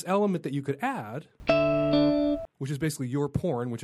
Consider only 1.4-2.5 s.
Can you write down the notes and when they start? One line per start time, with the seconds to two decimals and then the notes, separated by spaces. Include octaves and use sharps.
1.49 D3 E5
1.93 D4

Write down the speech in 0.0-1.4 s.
element that you could add,